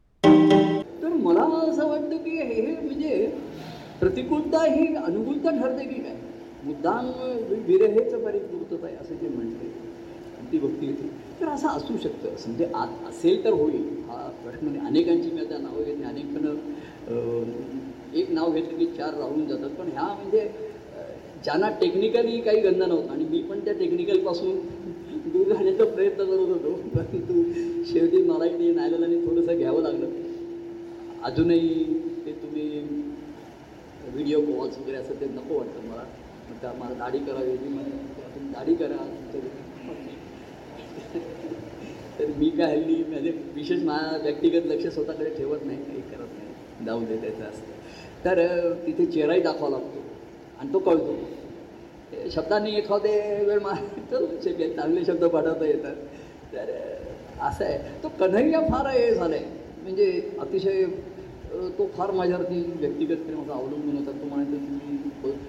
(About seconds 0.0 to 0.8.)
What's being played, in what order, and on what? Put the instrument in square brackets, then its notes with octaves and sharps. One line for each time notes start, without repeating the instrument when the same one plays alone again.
[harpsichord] G3 [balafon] D#4
[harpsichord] G3